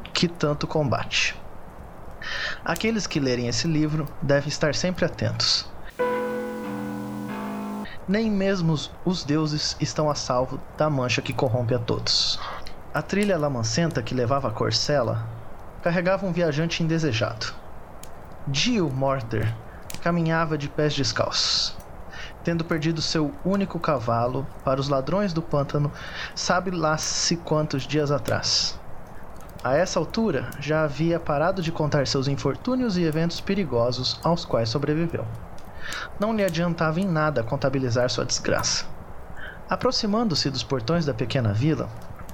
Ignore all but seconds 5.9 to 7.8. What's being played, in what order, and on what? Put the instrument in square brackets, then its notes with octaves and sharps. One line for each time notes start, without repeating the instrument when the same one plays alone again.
[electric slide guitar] A3 C4 F4 A4 [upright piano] B4
[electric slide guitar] B2 G#3 D4
G#3 C4 G#4